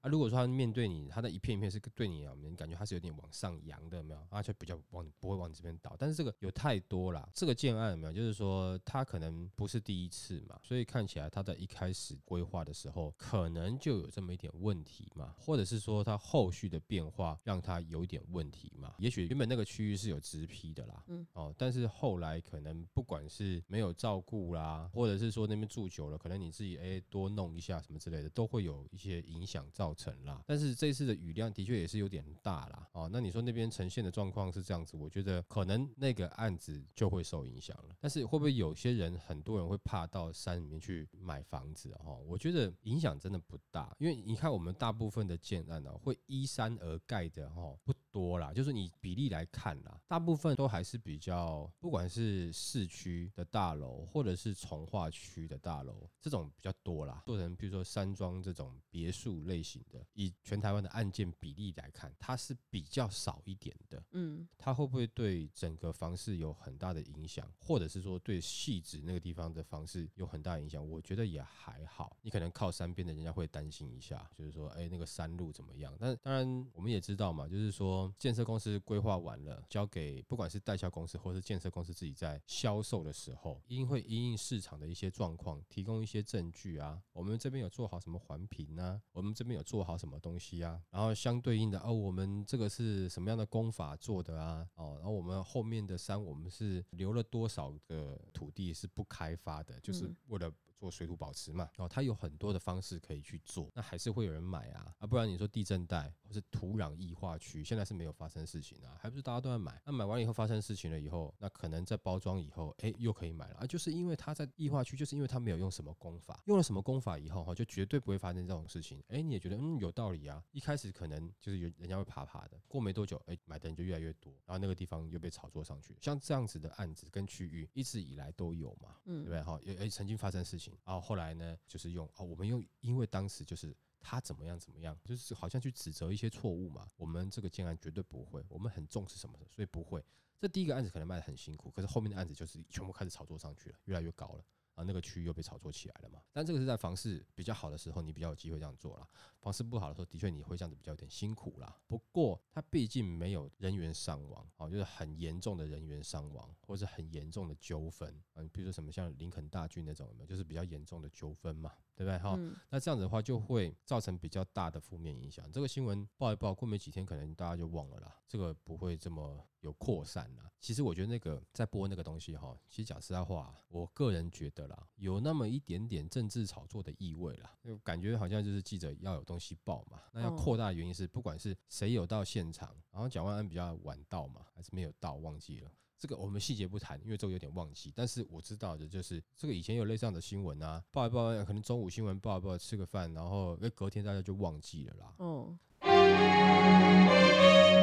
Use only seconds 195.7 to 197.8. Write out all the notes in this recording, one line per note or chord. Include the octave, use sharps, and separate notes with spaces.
F#2 D#3 F#3 F4 G4
F#4 G#4
C5 D5
C#5 D#5